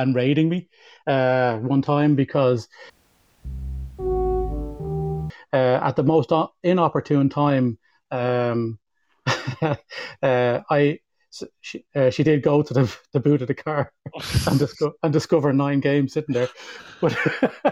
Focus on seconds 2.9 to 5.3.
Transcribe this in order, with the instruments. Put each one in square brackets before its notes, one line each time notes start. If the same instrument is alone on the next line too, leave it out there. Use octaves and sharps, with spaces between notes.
[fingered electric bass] C2
[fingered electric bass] D1 G#1 C4 [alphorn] F#4
[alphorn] D3
[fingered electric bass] D2 D#3 [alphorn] G4